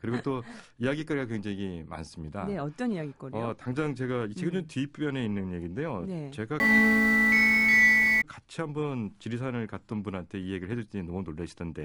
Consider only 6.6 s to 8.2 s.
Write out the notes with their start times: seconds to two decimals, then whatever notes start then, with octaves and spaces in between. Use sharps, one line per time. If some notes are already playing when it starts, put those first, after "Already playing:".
Already playing: A3 C#4 B6
7.32 C#7
7.69 B6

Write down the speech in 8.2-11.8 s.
같이 한번 지리산을 갔던 분한테 이 얘기를 해줬더니 너무 놀라시던데